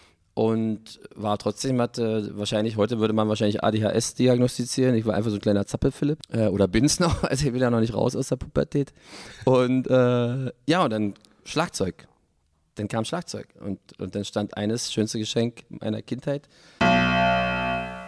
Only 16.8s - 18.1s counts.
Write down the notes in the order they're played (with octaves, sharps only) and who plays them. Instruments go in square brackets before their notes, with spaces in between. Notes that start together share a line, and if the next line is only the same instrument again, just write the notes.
[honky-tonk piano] B1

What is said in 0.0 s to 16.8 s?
und war trotzdem hatte wahrscheinlich heute würde man wahrscheinlich ADHS diagnostizieren. Ich war einfach so ein kleiner Zappelphilipp äh, oder bin's noch, also ich bin ja noch nicht raus aus der Pubertät. Und äh, ja und dann Schlagzeug. Dann kam Schlagzeug und und dann stand eines schönste Geschenk meiner Kindheit.